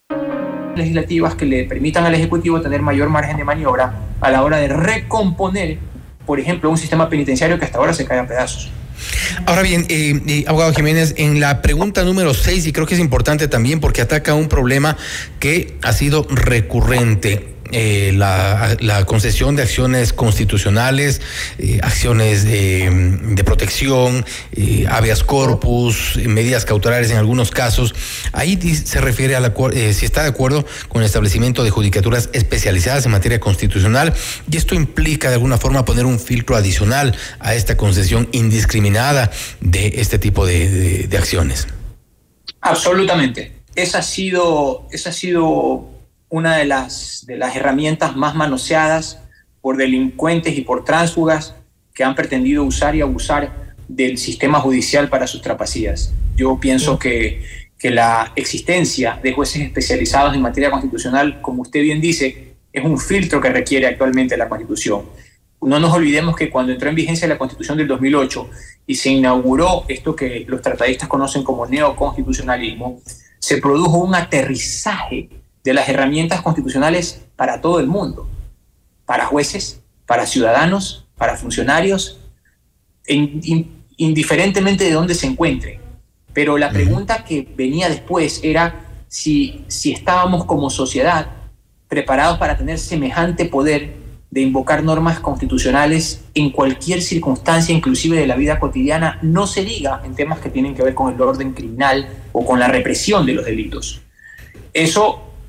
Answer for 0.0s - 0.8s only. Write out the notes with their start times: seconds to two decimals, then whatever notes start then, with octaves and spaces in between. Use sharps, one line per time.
0.10 D3 C#4 D#4
0.30 C4 D4
0.40 F#2
0.50 C#4